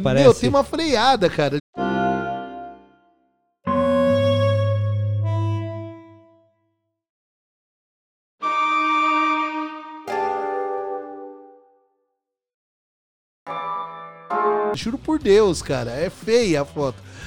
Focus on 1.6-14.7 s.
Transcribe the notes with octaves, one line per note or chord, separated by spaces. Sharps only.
C2 D4 F4 G4 F5
F2 B3 C#5 C6
G#2
E4
D#4 D6
D4 G4 G#4 B4 D5 F5 G#5 A5
E3 D5 D6
G#3 A3 D#4 F4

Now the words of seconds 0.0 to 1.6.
Parece. Meu, tem uma freada, cara.